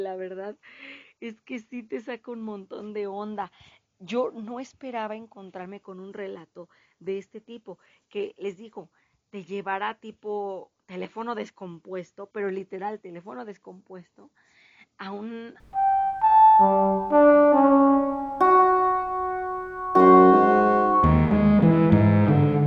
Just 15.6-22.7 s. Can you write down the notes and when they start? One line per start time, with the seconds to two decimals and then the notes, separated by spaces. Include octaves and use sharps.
15.75 G5
16.22 A5
16.59 G3
17.12 D4
17.53 C#4
18.40 F#4
19.95 F#2 F#4 C5
20.32 G#2
21.04 D#2
21.31 G#3
21.62 E3
21.92 G#2
22.28 D3